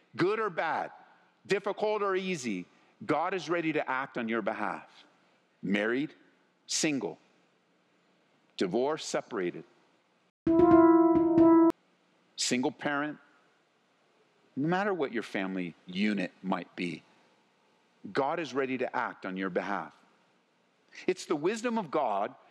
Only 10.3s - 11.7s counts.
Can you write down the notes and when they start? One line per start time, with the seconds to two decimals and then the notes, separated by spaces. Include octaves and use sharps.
10.47 E4
10.59 F4
10.71 E4
11.15 D#4
11.38 E4